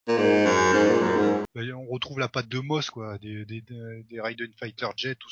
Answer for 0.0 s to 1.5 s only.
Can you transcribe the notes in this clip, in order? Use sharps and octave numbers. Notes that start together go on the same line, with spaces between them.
A#2
G#2
F#2
G#2
A#2
F#2
G#2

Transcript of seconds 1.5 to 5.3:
Bah, on retrouve la patte de Moss quoi, des des des, Raiden Fighter Jet tout